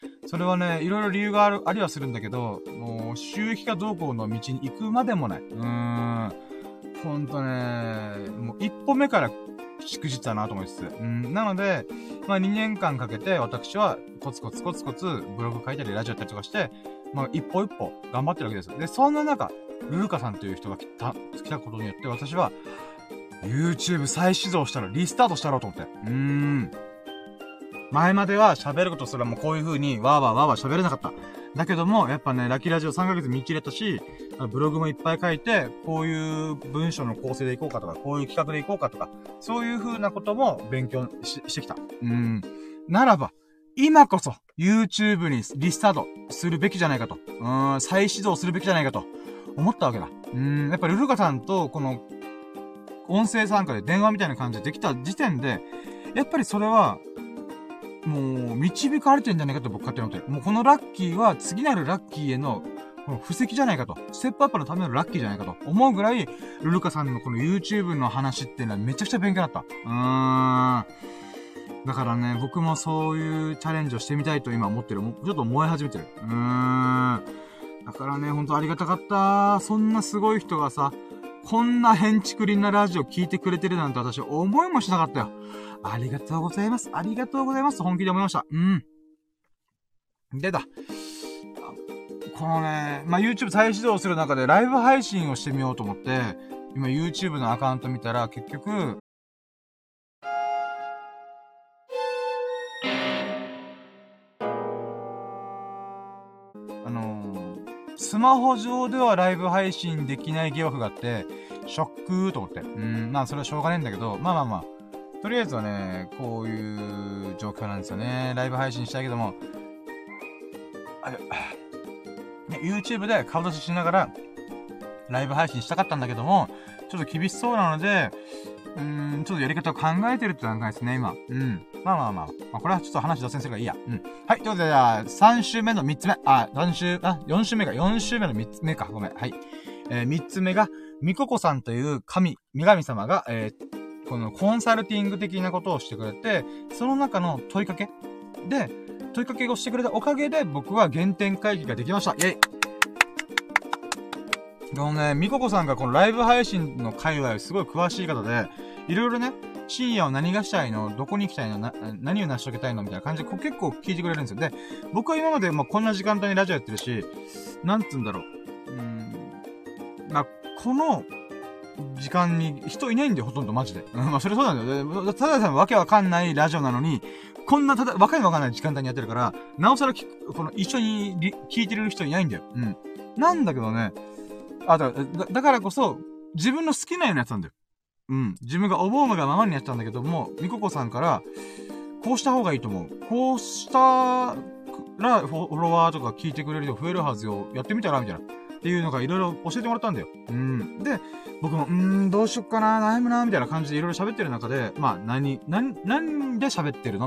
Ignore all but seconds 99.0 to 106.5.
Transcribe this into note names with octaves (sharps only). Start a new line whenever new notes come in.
G#4 F5
B4 C5 A5
A#6
F#3 G3 C4 D#5
A#2 G#3 A#3 B3
G3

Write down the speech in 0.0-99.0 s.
それはね、いろいろ理由がある、ありはするんだけど、もう、収益化動向の道に行くまでもない。うーん。ほんとね、もう一歩目からしくじったなと思いつつ。うん、なので、まあ2年間かけて私はコツコツコツコツ ブログ書いたりラジオやったりとかして、まあ一歩一歩頑張ってるわけです。で、そんな中、ルルカさんという人が来た、来たことによって私は、YouTube 再始動したらリスタートしたろうと思って。うーん。前までは喋ることすらもこういう風にわーわーわーわー喋れなかった。だけども、やっぱね、ラッキーラジオ3ヶ月見切れたし、ブログもいっぱい書いて、こういう文章の構成でいこうかとか、こういう企画でいこうかとか、そういう風なことも勉強ししてきた。うん。ならば、今こそ YouTube にリスタートするべきじゃないかと。うん、再始動するべきじゃないかと思ったわけだ。うん、やっぱルルカさんとこの音声参加で電話みたいな感じでできた時点で、やっぱりそれはもう、導かれてんじゃないかと僕勝手に思ってる。もうこのラッキーは次なるラッキーへの、この布石じゃないかと。ステップアップのためのラッキーじゃないかと思うぐらい、ルルカさんのこの YouTube の話っていうのはめちゃくちゃ勉強だった。うーん。だからね、僕もそういうチャレンジをしてみたいと今思ってる。ちょっと燃え始めてる。うーん。だからね、ほんとありがたかった。そんなすごい人がさ、こんな変築林なラジオ聞いてくれてるなんて私思いもしなかったよ。ありがとうございます。ありがとうございます。本気で思いました。うん。出た。このね、まあ、YouTube 再始動する中でライブ配信をしてみようと思って、今 YouTube のアカウント見たら結局、